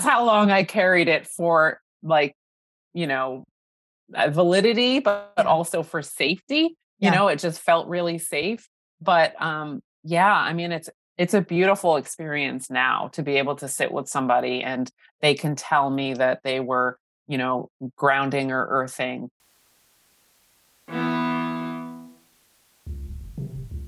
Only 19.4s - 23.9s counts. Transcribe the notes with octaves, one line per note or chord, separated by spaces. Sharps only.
E3 B3
C#2
D1
F1
C3
D1
C#2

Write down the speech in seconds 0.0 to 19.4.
how long I carried it for, like, you know, uh, validity, but, but also for safety. You Yeah. know, it just felt really safe. But um, yeah, I mean, it's it's a beautiful experience now to be able to sit with somebody and they can tell me that they were, you know, grounding or earthing,